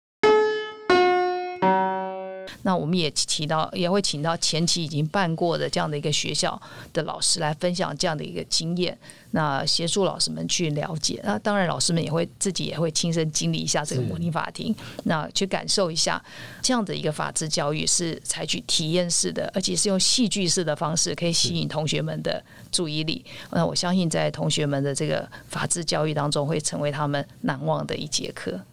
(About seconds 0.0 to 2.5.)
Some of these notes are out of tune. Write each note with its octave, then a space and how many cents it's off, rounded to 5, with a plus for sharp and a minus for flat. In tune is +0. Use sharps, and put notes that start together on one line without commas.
A4 -45
F#4 -45
F#3 +40